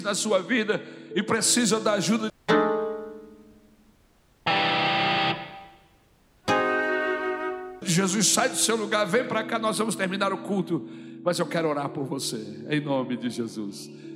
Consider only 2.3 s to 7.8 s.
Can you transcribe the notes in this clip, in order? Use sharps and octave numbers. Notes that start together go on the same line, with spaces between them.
G#3 A3 D4 D#4
E3 G3
C4 D#4 F#4 G#4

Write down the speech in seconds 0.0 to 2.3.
na sua vida e precisa da ajuda